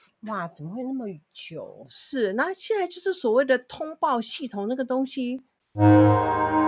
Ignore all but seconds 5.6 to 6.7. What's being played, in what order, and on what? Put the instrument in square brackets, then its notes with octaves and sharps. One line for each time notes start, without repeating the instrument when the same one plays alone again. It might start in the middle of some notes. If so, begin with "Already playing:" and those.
[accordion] D#2 D#3 G#3 D#4 [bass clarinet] G#2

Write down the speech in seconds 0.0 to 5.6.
哇，怎么会那么久？是，那现在就是所谓的通报系统那个东西，